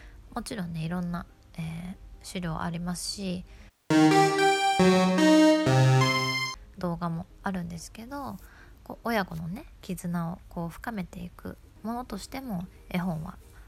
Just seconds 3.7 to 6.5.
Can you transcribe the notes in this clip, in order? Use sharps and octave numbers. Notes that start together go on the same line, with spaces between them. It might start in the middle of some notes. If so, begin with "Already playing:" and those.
D#3
G4
G5
F#3
D#4
C3
C6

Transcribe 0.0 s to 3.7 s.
もちろんねいろんな、えー、資料ありますし